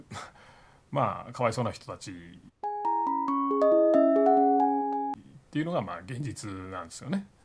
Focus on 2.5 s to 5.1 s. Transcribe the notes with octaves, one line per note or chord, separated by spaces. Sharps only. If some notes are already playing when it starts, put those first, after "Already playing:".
G#4 G#5
E4 A#5
C#4 B5
C#4 C#6
G#4
D#5
E4
C#4 E5
G#4
F#5
C#4
G#4 G#5
C#4
G#5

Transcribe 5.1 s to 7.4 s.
ていうのがまあ現実なんですよね。